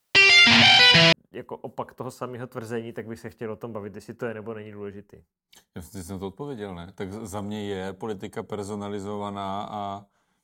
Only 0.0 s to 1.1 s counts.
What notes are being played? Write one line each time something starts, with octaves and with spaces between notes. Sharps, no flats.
G4
F5
A2 A#3
F#5 G5
B4
E3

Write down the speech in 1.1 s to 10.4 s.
jako opak toho samého tvrzení, tak bych se chtěl o tom bavit, jestli to je nebo není důležitý. Já jsem to odpověděl, ne? Tak za mě je politika personalizovaná a,